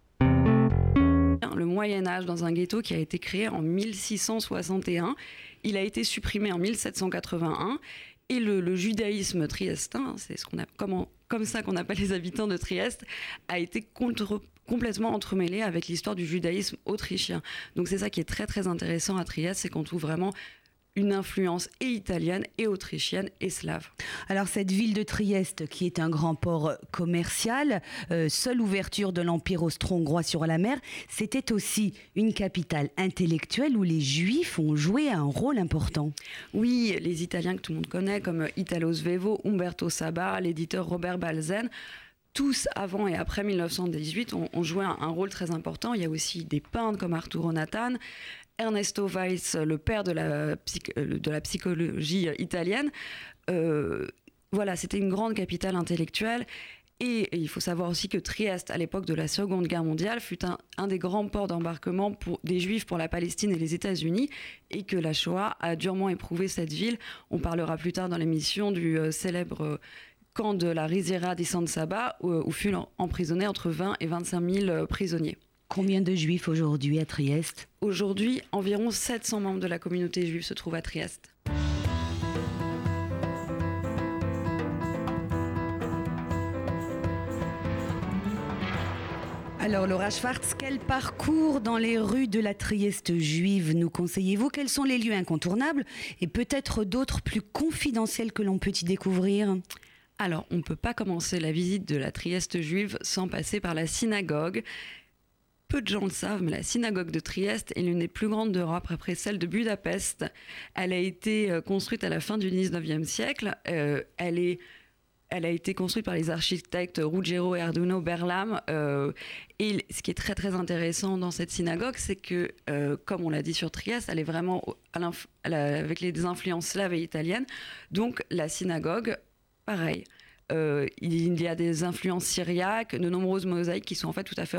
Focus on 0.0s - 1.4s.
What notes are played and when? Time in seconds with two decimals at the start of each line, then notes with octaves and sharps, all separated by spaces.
0.21 E2 C3
0.46 C3 A3
0.70 F1
0.96 E2 C#4